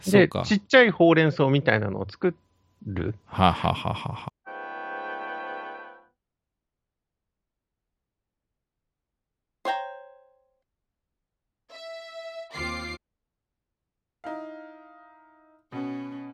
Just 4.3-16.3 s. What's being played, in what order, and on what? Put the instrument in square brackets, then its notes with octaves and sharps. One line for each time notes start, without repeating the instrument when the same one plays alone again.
[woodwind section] C#2 G#2 F3 A3 B3 G5
[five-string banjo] C5 C#5 G5 A#5
[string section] E5
D#2 C4 F4 D6 C7
[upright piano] D#4 E4 F5
[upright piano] B2 B3 [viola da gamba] C#4